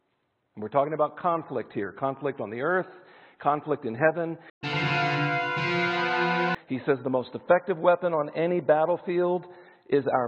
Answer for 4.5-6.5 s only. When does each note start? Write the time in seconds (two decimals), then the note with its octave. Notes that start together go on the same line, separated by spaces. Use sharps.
4.63 D3 F4 B4 F5
4.74 F3
4.83 D3
5.58 F3
5.88 B3 F4 B4 F#5